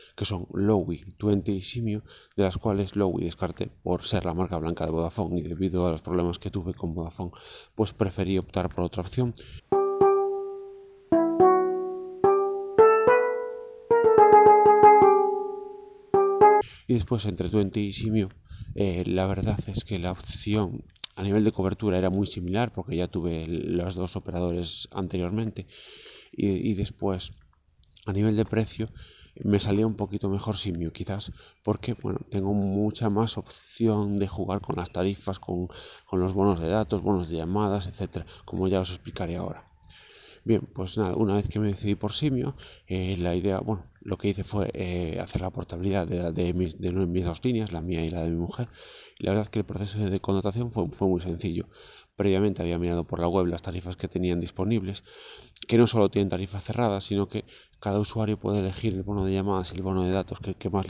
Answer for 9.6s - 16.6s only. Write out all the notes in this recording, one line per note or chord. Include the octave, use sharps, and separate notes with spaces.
G4
G4
E4
F#4
G4
A4
B4
A#4
A4
G#4
G#4
G#4
G#4
G#4
G4
G4
G#4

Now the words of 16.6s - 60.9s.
Y después entre 20 y Simio, eh, la verdad es que la opción a nivel de cobertura era muy similar porque ya tuve los dos operadores anteriormente y, y después a nivel de precio me salía un poquito mejor Simio quizás porque bueno tengo mucha más opción de jugar con las tarifas con, con los bonos de datos bonos de llamadas etcétera como ya os explicaré ahora bien pues nada una vez que me decidí por Simio eh, la idea bueno lo que hice fue eh, hacer la portabilidad de, de, mis, de mis dos líneas la mía y la de mi mujer y la verdad es que el proceso de connotación fue, fue muy sencillo previamente había mirado por la web las tarifas que tenían disponibles que no solo tienen tarifas cerradas, sino que cada usuario puede elegir el bono de llamadas y el bono de datos que, más